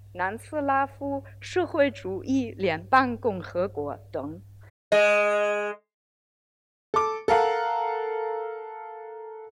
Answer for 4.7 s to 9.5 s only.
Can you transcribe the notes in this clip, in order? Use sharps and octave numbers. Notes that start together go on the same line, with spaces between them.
G#3 D#5
A4 D6
A4 A#4 F5 F#5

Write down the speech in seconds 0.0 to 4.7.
南斯拉夫社会主义联邦共和国等，